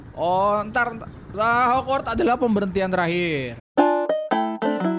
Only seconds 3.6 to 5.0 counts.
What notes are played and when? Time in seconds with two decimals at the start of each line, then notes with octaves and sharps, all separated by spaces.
3.77 D4 F4 G#5 A5
4.09 D#5
4.31 A3 E4 A4 G5
4.62 A3 C4 D4
4.80 F#3 E4